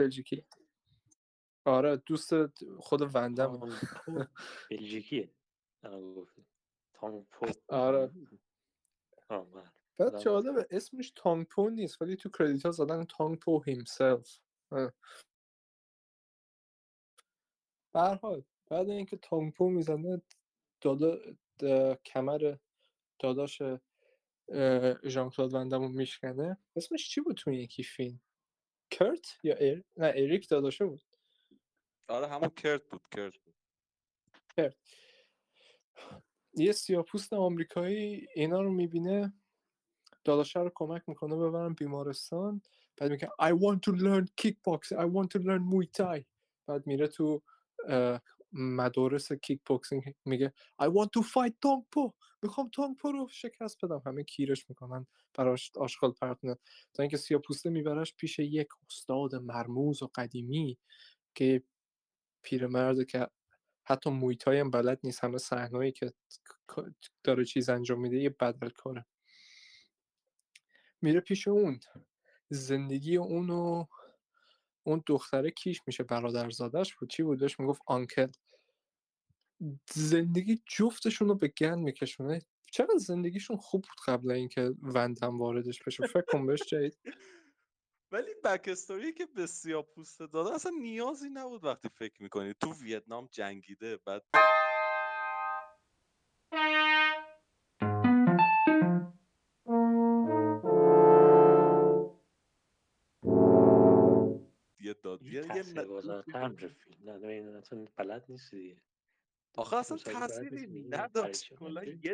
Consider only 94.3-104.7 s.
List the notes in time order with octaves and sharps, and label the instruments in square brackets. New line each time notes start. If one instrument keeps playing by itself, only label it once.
[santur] D#5 G5 A5 C6
[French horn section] D#4
[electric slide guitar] G#2
B3
F3
A5
D#4
F3
[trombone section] A#3
A2 D#4
D3 F3 F#3 G#3 E4 A4
F#2 A2 C3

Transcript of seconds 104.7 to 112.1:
یه داد یه نه بلد نیستی دیگه. آخه اصلا می‌گی نداشت. کلا. یه